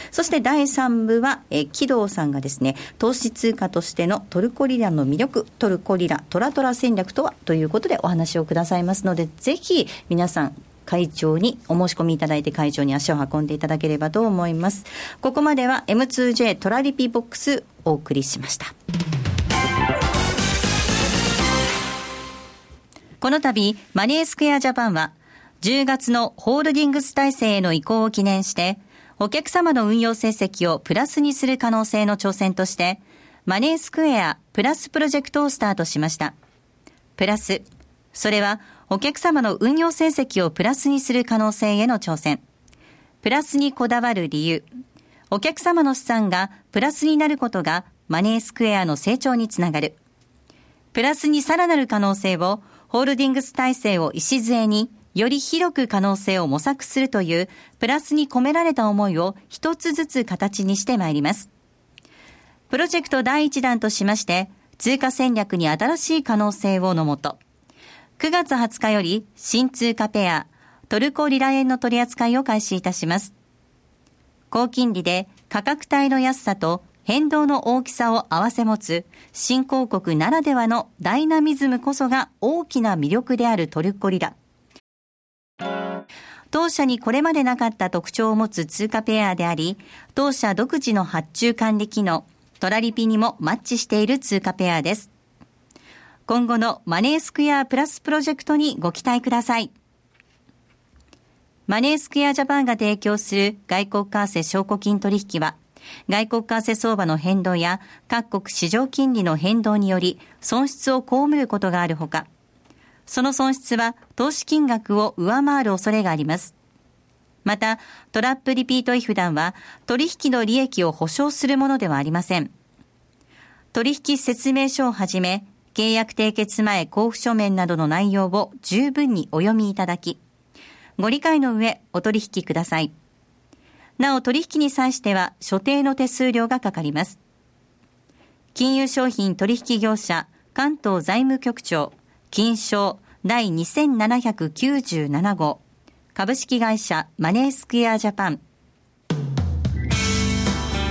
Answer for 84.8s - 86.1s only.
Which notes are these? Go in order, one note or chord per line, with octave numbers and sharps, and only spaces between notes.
F#3 G#3 C#4 B4 F5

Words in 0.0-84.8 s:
そして第3部は、えー、木戸さんがですね、投資通貨としてのトルコリラの魅力、トルコリラ、トラトラ戦略とは？ということでお話をくださいますので、ぜひ皆さん、会長にお申し込みいただいて会長に足を運んでいただければと思います。ここまでは M2J トラリピボックスお送りしました。この度、マネースクエアジャパンは 10月のホールディングス体制への移行を記念して、お客様の運用成績をプラスにする可能性の挑戦として、マネースクエアプラスプロジェクトをスタートしました。プラス、それはお客様の運用成績をプラスにする可能性への挑戦。プラスにこだわる理由。お客様の資産がプラスになることがマネースクエアの成長につながる。プラスにさらなる可能性をホールディングス体制を礎により広く可能性を模索するというプラスに込められた思いを一つずつ形にしてまいります。プロジェクト第1弾としまして、通貨戦略に新しい可能性をのもと、9月20日より新通貨ペア、トルコリラ円の取り扱いを開始いたします。高金利で価格帯の安さと変動の大きさを合わせ持つ新興国ならではのダイナミズムこそが大きな魅力であるトルコリラ。